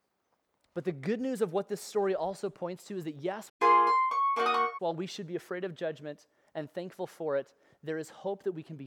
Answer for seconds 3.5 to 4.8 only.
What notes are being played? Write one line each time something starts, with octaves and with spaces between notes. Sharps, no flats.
A#3 F4 G#4 C6
C6
C#6
A#3 D#4 F#4 C#6
D#6
C#6